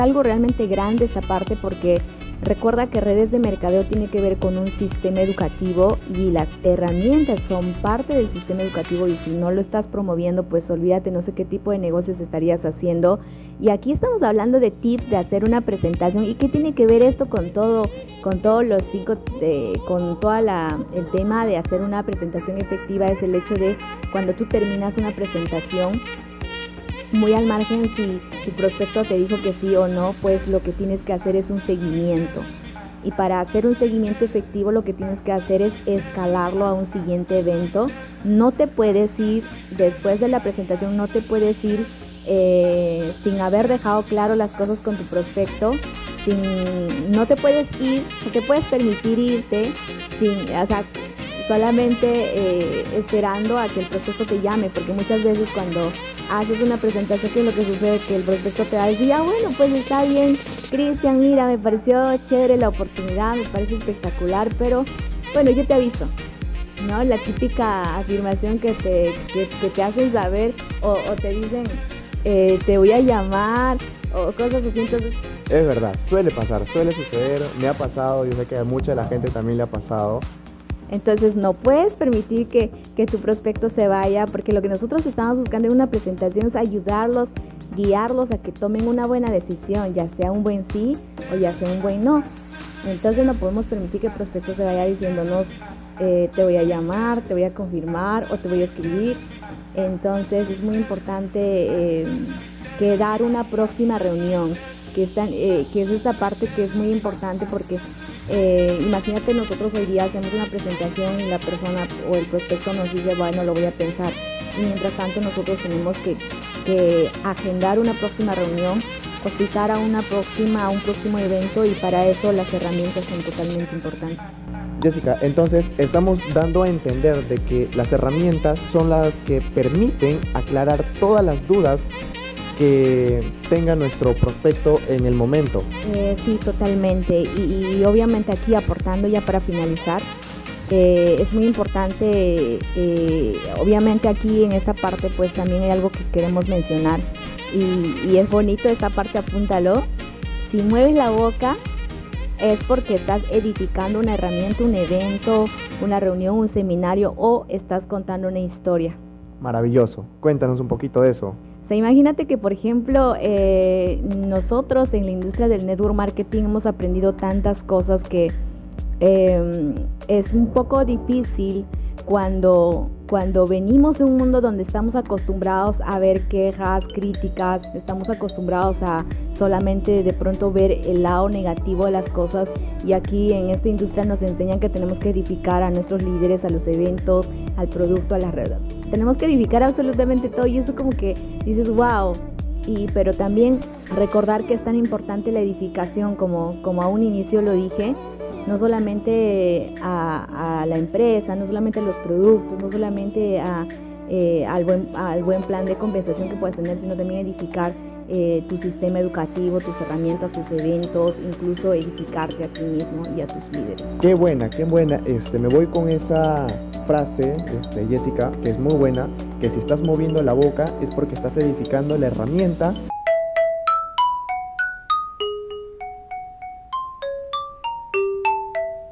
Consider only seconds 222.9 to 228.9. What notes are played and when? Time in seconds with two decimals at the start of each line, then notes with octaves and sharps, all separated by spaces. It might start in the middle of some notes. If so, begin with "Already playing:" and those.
Already playing: G#5
223.07 E5
223.36 E5
223.67 E6
223.98 B5
224.29 F#5
224.59 F#6
224.90 D#6
225.20 G#4
225.50 G#4
225.81 F#5
226.11 F#5
226.42 F#5
226.73 C6
227.02 C#5
227.33 D6
227.64 A#5
227.94 G4
228.25 A5
228.55 E5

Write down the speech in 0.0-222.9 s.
algo realmente grande esta parte porque Recuerda que redes de mercadeo tiene que ver con un sistema educativo y las herramientas son parte del sistema educativo y si no lo estás promoviendo, pues olvídate, no sé qué tipo de negocios estarías haciendo. Y aquí estamos hablando de tips de hacer una presentación y qué tiene que ver esto con todo, con todos los cinco, con toda la el tema de hacer una presentación efectiva es el hecho de cuando tú terminas una presentación muy al margen si tu prospecto te dijo que sí o no, pues lo que tienes que hacer es un seguimiento. Y para hacer un seguimiento efectivo lo que tienes que hacer es escalarlo a un siguiente evento. No te puedes ir, después de la presentación, no te puedes ir eh, sin haber dejado claro las cosas con tu prospecto. Sin, no te puedes ir, no te puedes permitir irte sin, o sea, solamente eh, esperando a que el prospecto te llame, porque muchas veces cuando haces una presentación que lo que sucede es que el prospecto te va a decir, ah, bueno, pues está bien, Cristian, mira, me pareció chévere la oportunidad, me parece espectacular, pero bueno, yo te aviso. ¿no? La típica afirmación que te, que, te hacen saber o, te dicen, eh, te voy a llamar o cosas así. Entonces, es verdad, suele pasar, suele suceder, me ha pasado, yo sé que a mucha de la gente también le ha pasado. Entonces no puedes permitir que, tu prospecto se vaya porque lo que nosotros estamos buscando en una presentación es ayudarlos, guiarlos a que tomen una buena decisión, ya sea un buen sí o ya sea un buen no. Entonces no podemos permitir que el prospecto se vaya diciéndonos eh, te voy a llamar, te voy a confirmar o te voy a escribir. Entonces es muy importante eh, que dar una próxima reunión, que, están, eh, que es esta parte que es muy importante porque eh, imagínate nosotros hoy día hacemos una presentación y la persona o el prospecto nos dice, bueno, lo voy a pensar. Mientras tanto nosotros tenemos que, agendar una próxima reunión o citar a una próxima, a un próximo evento y para eso las herramientas son totalmente importantes. Jessica, entonces estamos dando a entender de que las herramientas son las que permiten aclarar todas las dudas que tenga nuestro prospecto en el momento. Eh, sí, totalmente. Y, obviamente aquí aportando ya para finalizar, eh, es muy importante, eh, obviamente aquí en esta parte pues también hay algo que queremos mencionar y, y es bonito esta parte, apúntalo. Si mueves la boca es porque estás edificando una herramienta, un evento, una reunión, un seminario o estás contando una historia. Maravilloso. Cuéntanos un poquito de eso. O sea, imagínate que, por ejemplo, eh, nosotros en la industria del network marketing hemos aprendido tantas cosas que em, es un poco difícil cuando, cuando venimos de un mundo donde estamos acostumbrados a ver quejas, críticas, estamos acostumbrados a solamente de pronto ver el lado negativo de las cosas y aquí en esta industria nos enseñan que tenemos que edificar a nuestros líderes, a los eventos, al producto, a las redes. Tenemos que edificar absolutamente todo y eso como que dices, wow. Y, pero también recordar que es tan importante la edificación como, como a un inicio lo dije, no solamente a, la empresa, no solamente a los productos, no solamente eh, al, buen, al buen plan de compensación que puedas tener, sino también edificar eh, tu sistema educativo, tus herramientas, tus eventos, incluso edificarte a ti mismo y a tus líderes. Qué buena, qué buena. Este, me voy con esa frase, este, Jessica, que es muy buena, que si estás moviendo la boca es porque estás edificando la herramienta